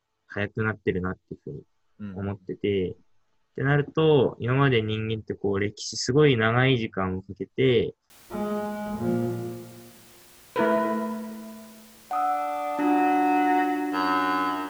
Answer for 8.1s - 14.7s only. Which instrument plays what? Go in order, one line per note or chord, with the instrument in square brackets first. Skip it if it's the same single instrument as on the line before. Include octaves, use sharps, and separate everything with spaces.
[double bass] G#3
A#2 F3
[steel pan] A3 E4 A#4 B4
[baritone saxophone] D4 [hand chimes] F#5 D#6 E6
[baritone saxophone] F#3 [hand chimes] D4 F4
[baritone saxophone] F#2